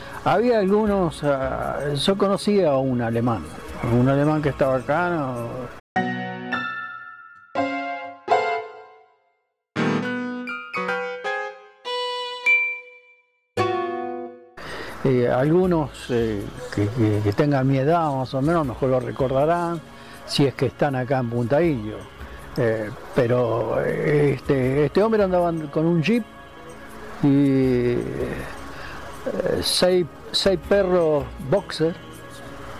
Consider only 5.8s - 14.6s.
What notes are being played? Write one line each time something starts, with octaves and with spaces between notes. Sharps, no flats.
B2 F#3 F#5 A#6
E6 F6 A6 E7
C#4 C5 F5
G#4 A4 B4 C5 F5 F#5
A#2 D#3 G3 A3 B3
B3 F#6
D#6 F6 D7
F#3 B4 C#6 D#6 C#7 D#7
B4 G5 F6 G6
G#4 C5 G5 G#5 G#6
B4
D7
B3 F4 F#4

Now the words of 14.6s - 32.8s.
eh, algunos eh, que, tengan mi edad más o menos mejor lo recordarán si es que están acá en Punta Indio. Eh, pero este, este hombre andaba con un jeep y seis, seis perros boxer